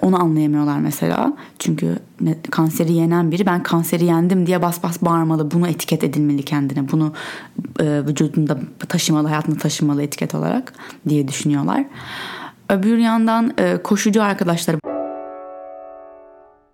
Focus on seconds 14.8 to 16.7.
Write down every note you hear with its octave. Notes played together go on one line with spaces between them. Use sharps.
D4 F#4 G#4 C#5 E5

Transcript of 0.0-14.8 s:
onu anlayamıyorlar mesela çünkü kanseri yenen biri ben kanseri yendim diye bas bas bağırmalı bunu etiket edilmeli kendine bunu e, vücudunda taşımalı hayatında taşımalı etiket olarak diye düşünüyorlar. Öbür yandan e, koşucu arkadaşları